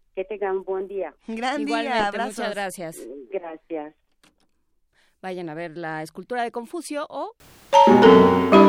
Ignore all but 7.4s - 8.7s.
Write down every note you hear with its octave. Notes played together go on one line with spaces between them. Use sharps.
C#5 A5 A#5
B2 G3 G#3
F#2 C4 A4 A#4 A#5
G3 D4 E4 G4 B5